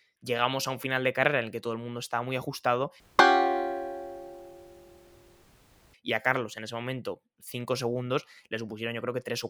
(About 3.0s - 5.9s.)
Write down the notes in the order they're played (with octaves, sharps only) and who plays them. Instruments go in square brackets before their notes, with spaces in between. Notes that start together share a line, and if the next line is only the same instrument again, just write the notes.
[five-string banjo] C#4 F4 G4 F#5 G#5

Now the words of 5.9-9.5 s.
y a Carlos en ese momento, cinco segundos, le supusieron yo creo que tres o